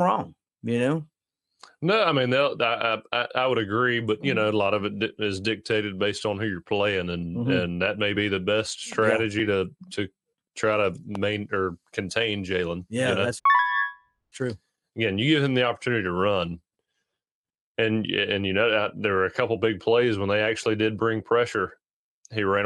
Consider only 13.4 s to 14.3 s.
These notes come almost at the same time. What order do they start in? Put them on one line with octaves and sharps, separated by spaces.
C#6 A6 B5 G#6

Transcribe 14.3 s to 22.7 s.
true. again, you give him the opportunity to run, and and you know that there were a couple big plays when they actually did bring pressure. He ran